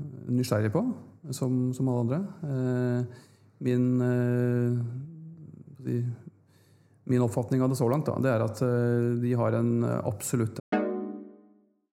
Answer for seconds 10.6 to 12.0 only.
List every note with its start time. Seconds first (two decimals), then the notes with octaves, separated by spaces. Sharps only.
10.72 G#3 A#3 D4 D#4 F#4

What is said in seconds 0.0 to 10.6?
nysgjerrig på, som, som alle andre min, eh, min oppfatning av det så langt da, det er at eh, de har en, absolutt